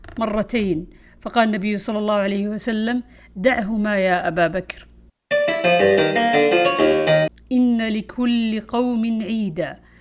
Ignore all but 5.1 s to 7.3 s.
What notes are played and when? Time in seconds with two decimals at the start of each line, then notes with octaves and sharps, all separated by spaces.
5.31 D5
5.48 E4
5.64 F3
5.80 G2
5.98 D#3
6.16 A#3
6.33 D3
6.51 F3
6.65 C#5
6.79 D#2
7.07 D#3